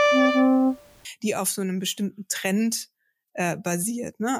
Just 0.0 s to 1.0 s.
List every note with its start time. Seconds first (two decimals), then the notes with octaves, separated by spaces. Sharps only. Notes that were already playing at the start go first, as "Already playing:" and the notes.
Already playing: D5
0.12 C4
0.33 C4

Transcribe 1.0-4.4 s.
die auf so einem bestimmten Trend äh, basiert. Ne?